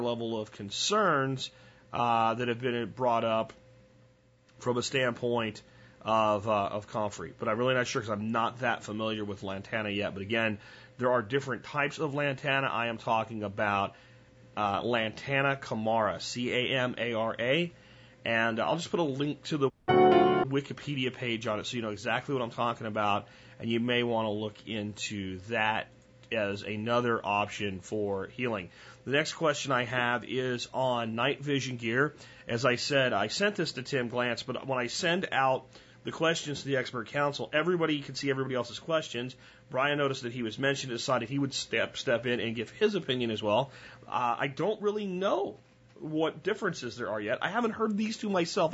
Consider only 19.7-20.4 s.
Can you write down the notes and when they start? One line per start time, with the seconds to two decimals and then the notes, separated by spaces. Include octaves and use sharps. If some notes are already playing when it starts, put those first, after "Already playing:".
19.88 D3 F#3 A3 C4 F#4 F#5
20.12 F4 F5